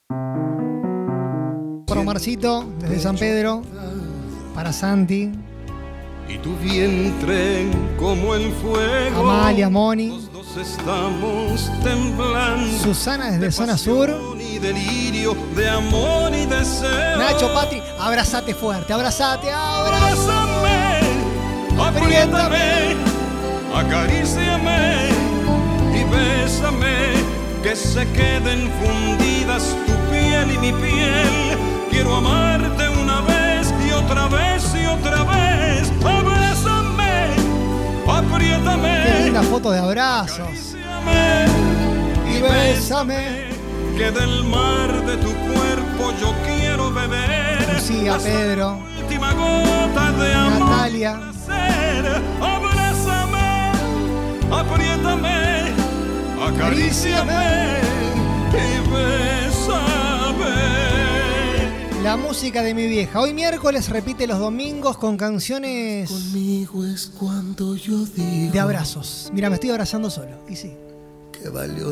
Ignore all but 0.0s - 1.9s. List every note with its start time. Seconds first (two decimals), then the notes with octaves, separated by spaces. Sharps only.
0.10 C3
0.34 D#3
0.59 B3
0.83 F#3
1.07 C3
1.32 D#3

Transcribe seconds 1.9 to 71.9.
para Omarcito, desde San Pedro. Para Santi, Y tu vientre como el fuego. Amalia, Moni, Los dos estamos temblando. Susana desde Zona Sur. Delirio de amor y deseo. Nacho, Patri, abrazate fuerte, abrazate. Abrázame, apriétame acaríciame y bésame, que se queden fundidas tu piel y mi piel. Quiero amarte una vez y otra vez y otra vez. Abrázame, Qué apriétame. linda foto de abrazos. Y bésame. Que del mar de tu cuerpo yo quiero beber. Lucía, Pedro, última gota de amor. Natalia. Abrázame, apriétame, acaríciame y bésame. La música de mi vieja. Hoy miércoles repite los domingos con canciones Conmigo es cuando yo digo de abrazos. Mira, me estoy abrazando solo. Y sí. Que valió